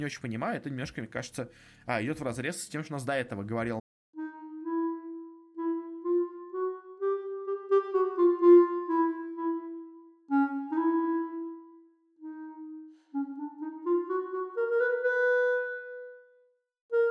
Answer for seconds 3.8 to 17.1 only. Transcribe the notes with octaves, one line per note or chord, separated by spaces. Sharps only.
D#4
E4
E4
F4
F#4
G4
G4
G4
F#4
F4
F4
E4
E4
C#4
D#4
E4
D#4
C#4
D4
D#4
F4
F#4
F#4
A#4
A#4
B4
B4
A#4